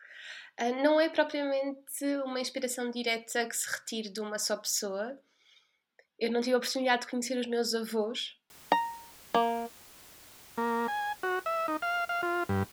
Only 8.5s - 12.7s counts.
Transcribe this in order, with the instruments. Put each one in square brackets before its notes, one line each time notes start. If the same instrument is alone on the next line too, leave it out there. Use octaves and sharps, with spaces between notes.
[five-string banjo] A#5
A#3
[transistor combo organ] A#3
G#5
F#4
E5
D#4
F5
F5
F4
G2